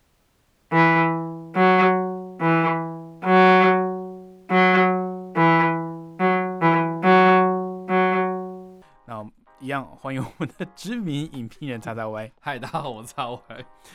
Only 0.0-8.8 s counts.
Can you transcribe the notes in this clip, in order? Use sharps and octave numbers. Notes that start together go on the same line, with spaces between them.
E3
F#3
E3
F#3
F#3
E3
F#3
E3
F#3
F#3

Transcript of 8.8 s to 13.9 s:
那 一样欢迎我们的知名影评人叉叉 Y。嗨，大家好，我是叉 Y。